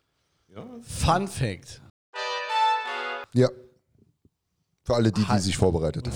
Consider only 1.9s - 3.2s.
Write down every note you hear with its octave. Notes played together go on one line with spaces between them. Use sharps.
G4 B4 D5 D#5 A5
A4 B4 A5
B3 F#4 G#4 C#5 F5